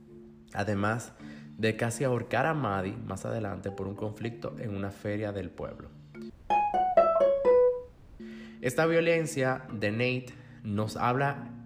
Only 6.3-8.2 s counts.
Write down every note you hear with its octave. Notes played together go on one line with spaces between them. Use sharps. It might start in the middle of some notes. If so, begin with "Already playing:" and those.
G#5
F#5
E5
C#5
B4